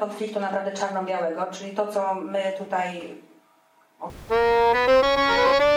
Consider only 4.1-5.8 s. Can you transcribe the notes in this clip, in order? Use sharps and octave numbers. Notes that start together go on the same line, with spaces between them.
A#3 A#4
B3 B4
C4 C5
C#4 C#5
C#4 C#5
A#4
B4
C5
C#5
D4 D5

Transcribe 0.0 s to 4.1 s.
konfliktu naprawdę czarno-białego, czyli to, co my tutaj, o